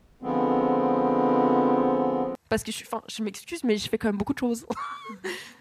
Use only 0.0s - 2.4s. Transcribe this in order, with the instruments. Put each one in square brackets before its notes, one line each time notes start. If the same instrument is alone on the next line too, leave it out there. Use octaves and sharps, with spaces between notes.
[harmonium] D3 F3 G#3 B3 C4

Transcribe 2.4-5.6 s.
Parce que je, je m'excuse, mais je fais quand même beaucoup de choses